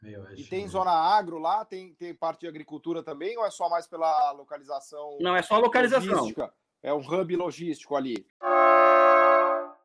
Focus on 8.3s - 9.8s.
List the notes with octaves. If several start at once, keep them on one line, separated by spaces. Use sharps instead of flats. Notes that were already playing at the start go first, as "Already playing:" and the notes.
D4 F4 C#5 E5 G5 D#6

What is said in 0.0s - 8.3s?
E tem zona agro lá? Tem, tem parte de agricultura também? Ou é só mais pela localização? Não, é só localização. Logística? É um hub logístico ali.